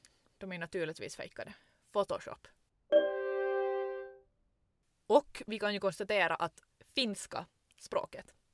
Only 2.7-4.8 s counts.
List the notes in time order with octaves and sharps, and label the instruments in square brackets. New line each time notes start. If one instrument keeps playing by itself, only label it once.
[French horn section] G4 C5 [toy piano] D5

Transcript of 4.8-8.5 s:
Och vi kan ju konstatera att finska språket